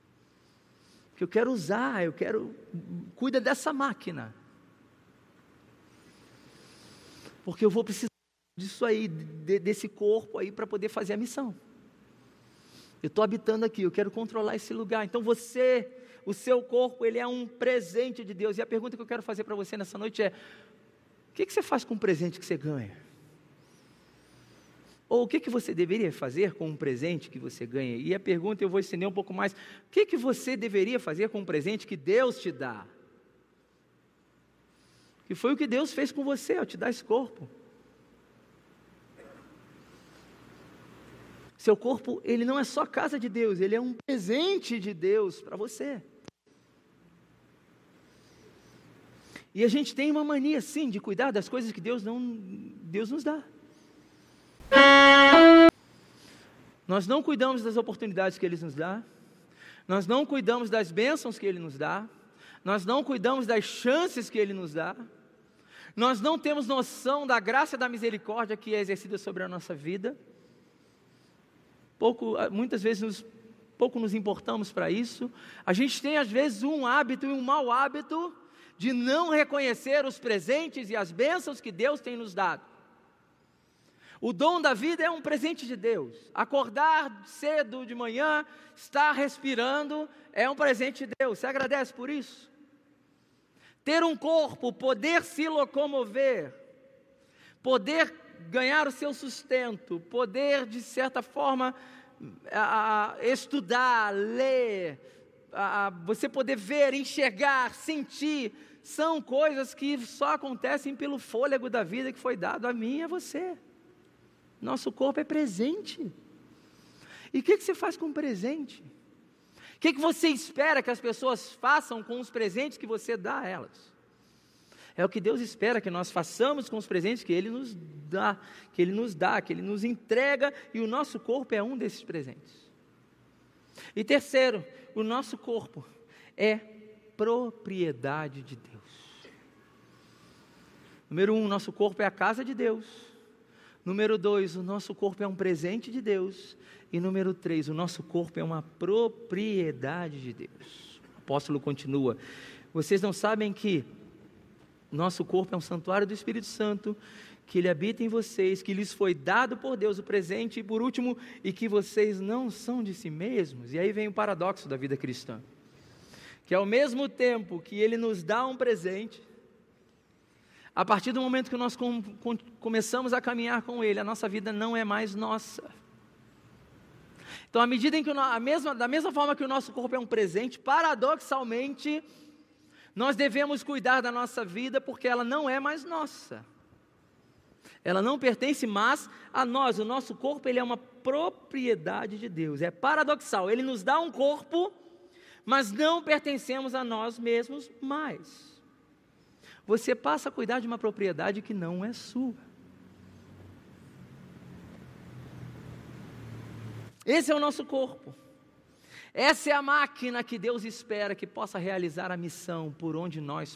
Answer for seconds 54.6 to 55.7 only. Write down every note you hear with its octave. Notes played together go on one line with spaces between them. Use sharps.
C#4
E4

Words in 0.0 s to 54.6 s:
Que eu quero usar, eu quero. Cuida dessa máquina. Porque eu vou precisar disso aí, de, desse corpo aí, para poder fazer a missão. Eu estou habitando aqui, eu quero controlar esse lugar. Então você, o seu corpo, ele é um presente de Deus. E a pergunta que eu quero fazer para você nessa noite é: o que, que você faz com o presente que você ganha? Ou o que, que você deveria fazer com um presente que você ganha? E a pergunta eu vou estender um pouco mais: o que, que você deveria fazer com um presente que Deus te dá? Que foi o que Deus fez com você ao te dar esse corpo. Seu corpo, ele não é só casa de Deus, ele é um presente de Deus para você. E a gente tem uma mania, sim, de cuidar das coisas que Deus, não, Deus nos dá.